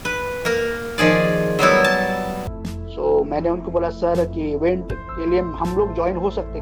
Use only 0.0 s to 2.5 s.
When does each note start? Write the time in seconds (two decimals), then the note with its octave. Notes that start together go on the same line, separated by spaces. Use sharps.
0.05 B4
0.45 A#3 A#4
0.98 D#3 F3 G#4 D5
1.59 F#3 G3 B3 E4
1.84 A5